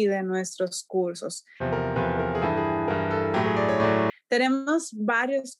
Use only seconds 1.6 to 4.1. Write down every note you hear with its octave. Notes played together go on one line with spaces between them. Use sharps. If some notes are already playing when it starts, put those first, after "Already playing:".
Already playing: E2 C3 F3
A#4
E2 C3 F3 B4
A#4
G#4
G2 E3 A4
G#4
G2 E3 A#4
A4
A2 F#3 G4
G#4
D5
C#5
A2 F#3 D5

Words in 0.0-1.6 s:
de nuestros cursos.